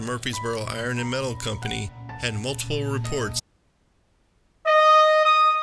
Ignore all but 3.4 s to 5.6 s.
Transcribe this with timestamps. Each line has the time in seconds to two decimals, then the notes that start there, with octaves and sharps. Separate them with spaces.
4.67 D#5
5.26 D#6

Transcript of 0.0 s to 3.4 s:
Murphysboro Iron and Metal Company had multiple reports